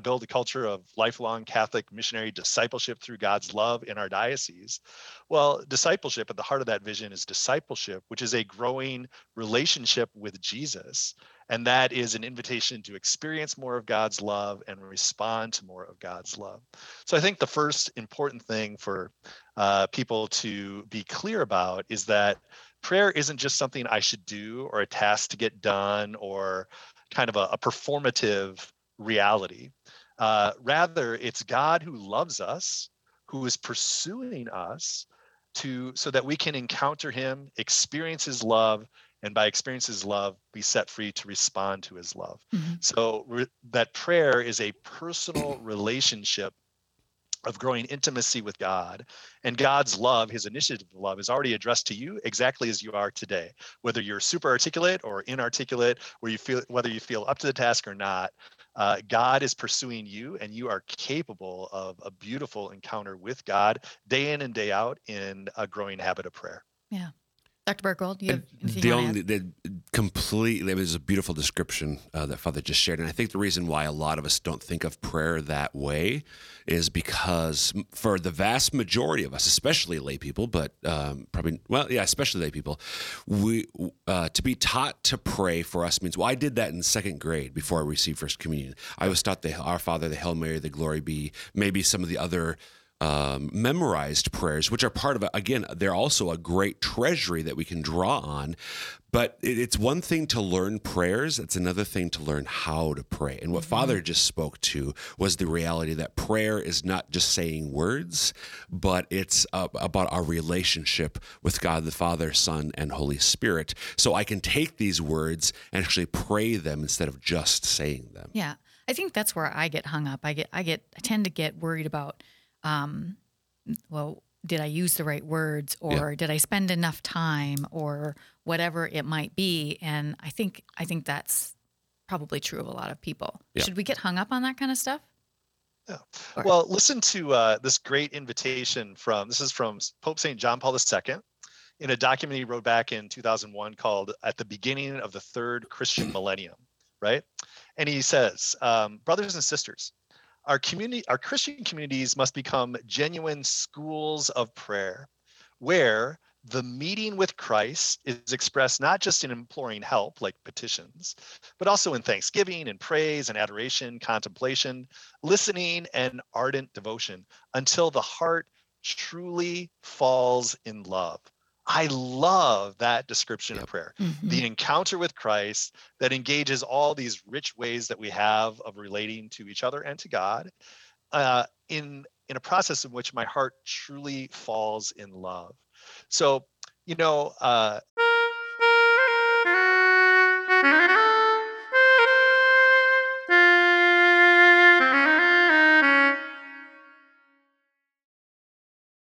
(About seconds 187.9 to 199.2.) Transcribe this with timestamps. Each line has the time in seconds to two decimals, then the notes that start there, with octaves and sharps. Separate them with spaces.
187.98 A#4
188.61 A#4
188.98 C5
189.07 A#4
189.45 F4
189.54 F#4
190.49 F#4
190.63 C#4
190.72 D#4
190.80 F4
190.88 F#4
190.96 A4
191.74 C5
191.99 A#4
192.06 C5
193.30 F4
194.80 C4
194.93 C#4
195.06 D#4
195.19 F4
195.49 D#4
195.82 C#4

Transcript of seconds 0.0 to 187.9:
to build a culture of lifelong Catholic missionary discipleship through God's love in our diocese. Well, discipleship at the heart of that vision is discipleship, which is a growing relationship with Jesus. And that is an invitation to experience more of God's love and respond to more of God's love. So I think the first important thing for uh, people to be clear about is that prayer isn't just something I should do or a task to get done or kind of a, a performative reality. Uh, rather, it's God who loves us, who is pursuing us to so that we can encounter Him, experience His love, and by experience His love, be set free to respond to His love. Mhm. So re- that prayer is a personal relationship of growing intimacy with God. And God's love, his initiative of love, is already addressed to you exactly as you are today. Whether you're super articulate or inarticulate, where you feel whether you feel up to the task or not, uh, God is pursuing you, and you are capable of a beautiful encounter with God day in and day out in a growing habit of prayer. Dr. Do you have anything the only the completely it was a beautiful description uh, that father just shared. And i think the reason why a lot of us don't think of prayer that way is because for the vast majority of us especially lay people but um, probably well yeah especially lay people we uh, to be taught to pray for us means well i did that in second grade before i received first communion. I was taught the our father the hail mary the glory be maybe some of the other um, memorized prayers, which are part of it. Again, they're also a great treasury that we can draw on. But it, it's one thing to learn prayers, it's another thing to learn how to pray. And what Father just spoke to was the reality that prayer is not just saying words, but it's uh, about our relationship with God the Father, Son, and Holy Spirit. So I can take these words and actually pray them instead of just saying them. Yeah, I think that's where I get hung up. I get, I get, I tend to get worried about, um, well, did I use the right words, or did I spend enough time, or whatever it might be. And I think, I think that's probably true of a lot of people. Yeah. Should we get hung up on that kind of stuff? Or- Well, listen to uh, this great invitation from this is from Pope St. John Paul II in a document he wrote back in 2001 called At the Beginning of the Third Christian Millennium, right? And he says, um, Brothers and sisters, our community, our Christian communities must become genuine schools of prayer where the meeting with Christ is expressed not just in imploring help, like petitions, but also in thanksgiving and praise and adoration, contemplation, listening, and ardent devotion until the heart truly falls in love. I love that description of prayer. Mhm. The encounter with Christ that engages all these rich ways that we have of relating to each other and to God uh, in, in a process in which my heart truly falls in love. So, you know, uh,